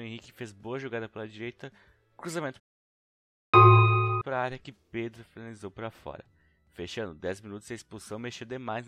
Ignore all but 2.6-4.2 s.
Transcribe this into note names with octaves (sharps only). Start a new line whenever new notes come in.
A2 F#4 G5 C6 D#6